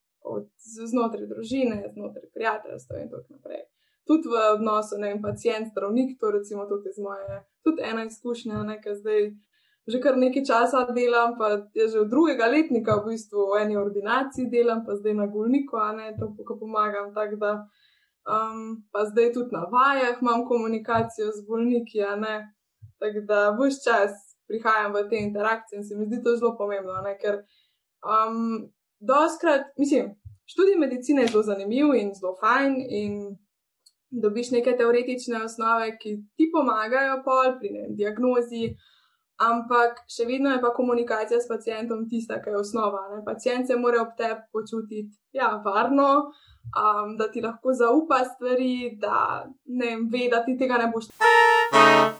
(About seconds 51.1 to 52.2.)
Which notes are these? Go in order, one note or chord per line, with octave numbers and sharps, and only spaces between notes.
A4 A#4 A#5
C#3 A3 D#4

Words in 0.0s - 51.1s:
Od, znotraj družine, znotraj prijateljstva in tako naprej. tudi v odnosu, ne vem, pacijent, zdravnik, to recimo tudi iz moje, tudi ena izkušnja, nekaj zdaj. Že kar nekaj časa delam, pa je že od drugega letnika v bistvu v eni ordinaciji delam, pa zdaj na Gulniku, a ne to, ko pomagam. Da, um, pa zdaj tudi na vajah imam komunikacijo z bolniki, a ne. Tako da vse čas prihajam v te interakcije in se mi zdi to zelo pomembno, ne? ker um, doskrat, mislim, študij medicine je zelo zanimiv in zelo fajn in dobiš neke teoretične osnove, ki ti pomagajo pol pri ne, diagnozi, ampak še vedno je pa komunikacija s pacijentom tista, ki je osnova. Ne? Pacijent se mora ob tebi počutiti ja, varno, um, da ti lahko zaupa stvari, da ne vem, ve, da ti tega ne boš